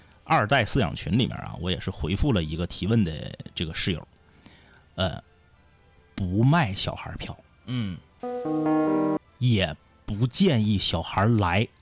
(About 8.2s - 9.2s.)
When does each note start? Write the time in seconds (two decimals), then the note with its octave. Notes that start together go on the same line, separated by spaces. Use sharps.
8.23 B3
8.45 D#3
8.66 D#3
8.87 G3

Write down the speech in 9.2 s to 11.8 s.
也不建议小孩来。